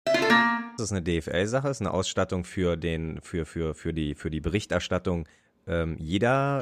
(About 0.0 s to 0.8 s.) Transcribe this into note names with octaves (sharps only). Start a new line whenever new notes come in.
E5
F4
A4
A#3